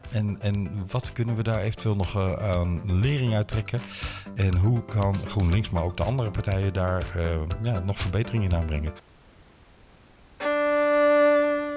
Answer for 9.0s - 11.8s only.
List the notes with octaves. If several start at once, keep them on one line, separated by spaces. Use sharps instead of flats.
D4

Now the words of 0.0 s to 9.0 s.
En, en wat kunnen we daar eventueel nog aan lering uit trekken? En hoe kan GroenLinks, maar ook de andere partijen daar ja, nog verbeteringen in aanbrengen?